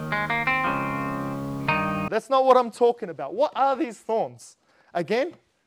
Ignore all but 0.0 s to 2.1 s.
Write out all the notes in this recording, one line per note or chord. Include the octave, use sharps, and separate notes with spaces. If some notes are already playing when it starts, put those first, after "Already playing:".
Already playing: D#2 D#3
G#3
A#3
C4
C#2 C#3 F3
G2 D#3 D#4